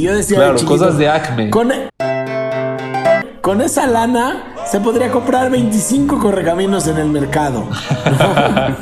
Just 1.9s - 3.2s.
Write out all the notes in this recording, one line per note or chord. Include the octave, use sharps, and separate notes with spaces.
C3 E5
A3
C3
C3
G5
G3 E5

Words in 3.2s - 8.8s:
con esa lana se podría comprar 25 correcaminos en el mercado.